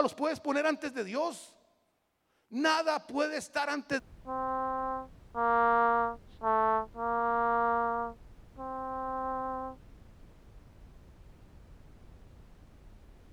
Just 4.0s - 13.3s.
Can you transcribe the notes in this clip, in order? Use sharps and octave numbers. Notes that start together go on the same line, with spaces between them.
C4
A#3
A3
A#3
C4